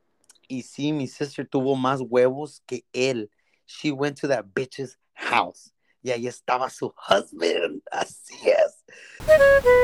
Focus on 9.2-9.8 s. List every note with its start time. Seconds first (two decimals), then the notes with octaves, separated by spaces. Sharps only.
9.28 D#5
9.39 C#5
9.65 B4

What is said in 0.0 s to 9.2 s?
Y sí, mi sister tuvo más huevos que él. She went to that bitch's house. Y ahí estaba su husband. Así es.